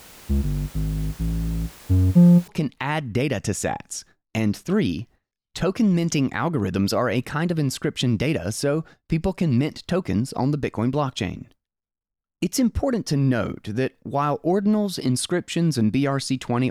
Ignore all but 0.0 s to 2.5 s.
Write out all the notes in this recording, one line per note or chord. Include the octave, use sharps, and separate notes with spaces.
C#2
G1
G#1
A1
F#2
F3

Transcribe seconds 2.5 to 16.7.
can add data to sats. And three, token minting algorithms are a kind of inscription data, so people can mint tokens on the Bitcoin blockchain. It's important to note that while ordinals, inscriptions, and BRC20